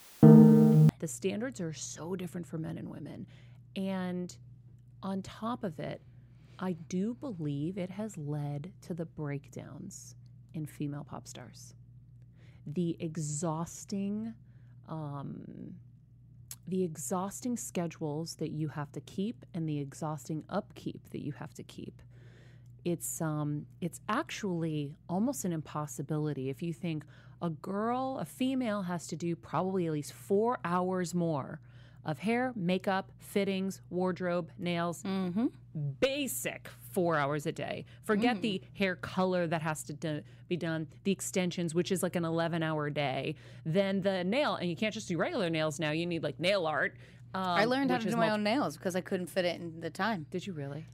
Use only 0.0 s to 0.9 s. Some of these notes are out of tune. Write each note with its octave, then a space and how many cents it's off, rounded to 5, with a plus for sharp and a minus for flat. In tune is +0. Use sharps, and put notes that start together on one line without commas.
D#3 -10 A3 -5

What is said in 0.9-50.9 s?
The standards are so different for men and women. And on top of it, I do believe it has led to the breakdowns in female pop stars. The exhausting, um, the exhausting schedules that you have to keep and the exhausting upkeep that you have to keep. It's um it's actually almost an impossibility if you think a girl, a female has to do probably at least 4 hours more of hair, makeup, fittings, wardrobe, nails. Basic 4 hours a day. Forget the hair color that has to do, be done, the extensions which is like an 11-hour day. Then the nail and you can't just do regular nails now. You need like nail art. Um, I learned how to do my multi- own nails because I couldn't fit it in the time. Did you really?